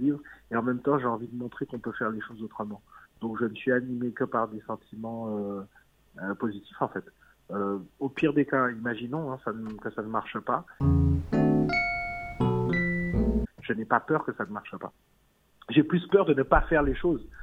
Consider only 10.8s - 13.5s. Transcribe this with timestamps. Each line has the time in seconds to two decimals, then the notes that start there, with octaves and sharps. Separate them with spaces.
10.81 E2 C#3
11.32 D#3 A3 C4 D4 F#4
11.69 F5 C#7
12.40 B2 F#3 A4
12.69 F3 B6
13.14 A#1 A#2 G#3 A3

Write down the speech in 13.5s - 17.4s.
je n'ai pas peur que ça ne marche pas. J'ai plus peur de ne pas faire les choses,